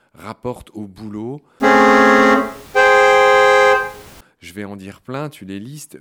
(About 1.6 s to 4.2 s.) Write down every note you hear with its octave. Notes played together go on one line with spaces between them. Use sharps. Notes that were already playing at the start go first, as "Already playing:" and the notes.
A3 C4 C#4 G#4
G#4 C5 G5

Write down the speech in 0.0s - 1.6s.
rapportent au boulot.